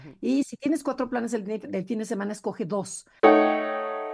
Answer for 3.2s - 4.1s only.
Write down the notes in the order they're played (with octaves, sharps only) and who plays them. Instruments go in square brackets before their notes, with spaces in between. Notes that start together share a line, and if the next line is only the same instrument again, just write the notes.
[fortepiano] A3 D#4 C#5 F#5 G5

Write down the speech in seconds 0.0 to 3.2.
Y si tienes cuatro planes del, del fin de semana, escoge dos.